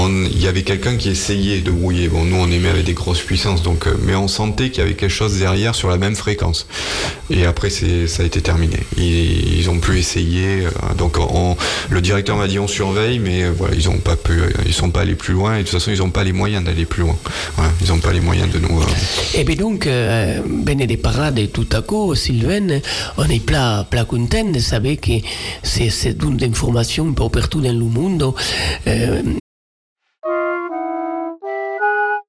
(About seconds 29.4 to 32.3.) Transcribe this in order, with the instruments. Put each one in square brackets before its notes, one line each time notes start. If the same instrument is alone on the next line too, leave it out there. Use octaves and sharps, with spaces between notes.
[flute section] F4 C#6 [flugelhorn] D#5
[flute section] D#4 F#5 [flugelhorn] E4
[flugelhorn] G4 [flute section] E5 B5
[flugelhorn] G#4 [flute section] G#5 B5 F#6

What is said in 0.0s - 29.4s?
il y avait quelqu'un qui essayait de brouiller. Bon, nous on émet avec des grosses puissances, donc, mais on sentait qu'il y avait quelque chose derrière sur la même fréquence. Et après, ça a été terminé. Ils, ils ont pu essayer. donc, on- le directeur m'a dit on surveille, mais ils ont pas pu, ils sont pas allés plus loin. Et de toute façon, ils n'ont pas les moyens d'aller plus loin. Ils n'ont pas les moyens de nous. euh, Et bien donc, euh, bene de parlar de tout à coup, Sylvain, on est pla, pla content de savoir que c'est, une information un peu partout dans le monde, euh,